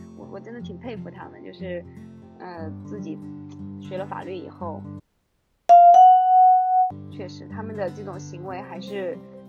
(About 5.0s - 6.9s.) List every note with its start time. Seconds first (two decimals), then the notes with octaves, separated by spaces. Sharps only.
5.69 F5
5.94 F#5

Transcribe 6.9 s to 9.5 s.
确实他们的这种行为还是